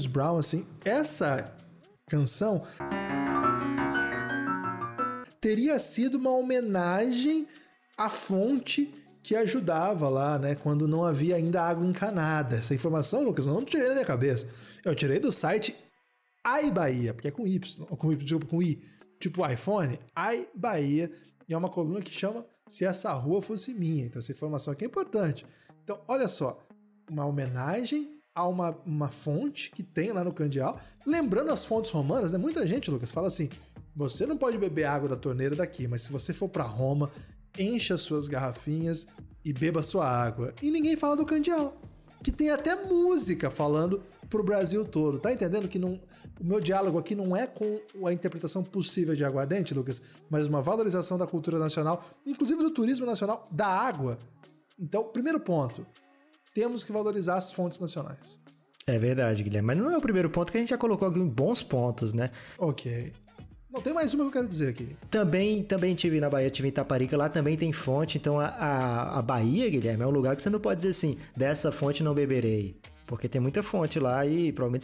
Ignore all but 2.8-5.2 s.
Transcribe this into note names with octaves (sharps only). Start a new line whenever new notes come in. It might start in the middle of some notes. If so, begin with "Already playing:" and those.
Already playing: C#2
G3
C#3
C#2
D6
B2 E6
C#4
C#2
A#3 F#6
B2 A#6
C#4 G6
F#3 E6
A#2 E6
A#2 D6
B3 E6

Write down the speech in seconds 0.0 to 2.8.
Brown, assim, essa canção